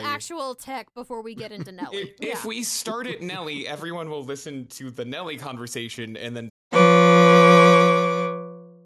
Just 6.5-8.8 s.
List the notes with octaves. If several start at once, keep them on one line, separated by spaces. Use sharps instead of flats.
F3 B4 C#5 D6